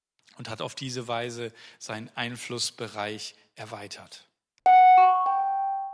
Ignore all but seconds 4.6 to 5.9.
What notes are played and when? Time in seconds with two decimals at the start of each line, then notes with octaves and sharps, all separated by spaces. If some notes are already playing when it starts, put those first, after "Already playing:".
4.66 F#5
4.98 C#6
5.26 G5